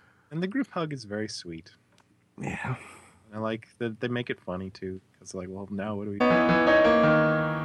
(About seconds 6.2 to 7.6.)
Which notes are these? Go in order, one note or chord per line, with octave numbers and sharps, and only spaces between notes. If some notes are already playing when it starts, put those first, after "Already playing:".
Already playing: B3 D#4 C#5
E3
E3
D#4 C#5
A#3
D#3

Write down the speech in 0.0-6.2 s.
and the group hug is very sweet. Yeah. I like that they make it funny too, because like, well, now what do we